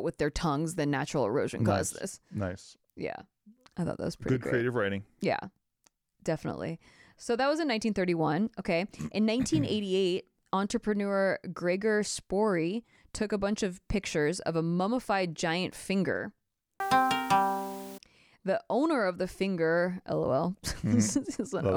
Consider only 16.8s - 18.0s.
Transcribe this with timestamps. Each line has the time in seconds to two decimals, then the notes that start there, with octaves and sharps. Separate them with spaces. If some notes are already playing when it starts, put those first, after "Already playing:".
Already playing: G4
16.91 C4
17.11 A#4
17.30 G3